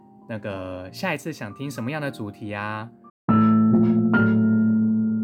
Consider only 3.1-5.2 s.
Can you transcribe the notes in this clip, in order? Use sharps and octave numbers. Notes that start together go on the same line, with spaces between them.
A2 E3 A3 E6
A#2 F3 A3
A2 F#3 A3 F6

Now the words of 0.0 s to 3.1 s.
那个下一次想听什么样的主题啊，